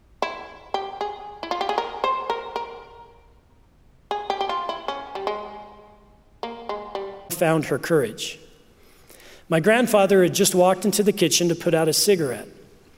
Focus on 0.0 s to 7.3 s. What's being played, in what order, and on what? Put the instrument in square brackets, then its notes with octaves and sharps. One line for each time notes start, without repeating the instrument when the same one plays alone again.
[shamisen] E4
G4
G#4
E4
F4
G4
G#4
A#4
C5
A#4
A#4
G#4
G4
G4
F4
E4
C#4
G3
G#3
A#3
G#3
G3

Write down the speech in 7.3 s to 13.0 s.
found her courage. My grandfather had just walked into the kitchen to put out a cigarette.